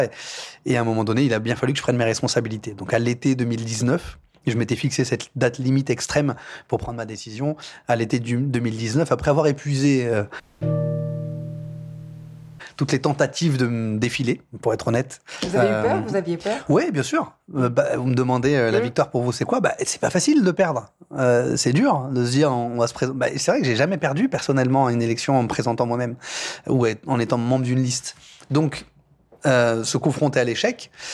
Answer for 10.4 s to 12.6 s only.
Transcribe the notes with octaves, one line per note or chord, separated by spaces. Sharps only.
A#2 D#3 D5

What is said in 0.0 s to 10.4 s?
Et, et à un moment donné, il a bien fallu que je prenne mes responsabilités. Donc à l'été 2019, je m'étais fixé cette date limite extrême pour prendre ma décision à l'été 2019, après avoir épuisé euh,